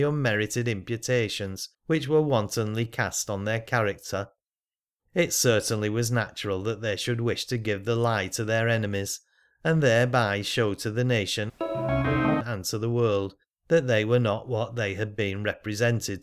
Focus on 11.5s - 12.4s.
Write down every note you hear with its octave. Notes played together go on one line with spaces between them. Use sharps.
E4 C#5
C3 G#3
C2 C#4
E2 D3 C4 D#4
D#3 A3